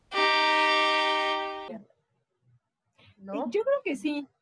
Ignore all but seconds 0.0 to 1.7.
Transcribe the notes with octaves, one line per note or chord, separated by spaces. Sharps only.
D#4 G4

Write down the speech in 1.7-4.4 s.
verlo. ¿No? Yo creo que sí.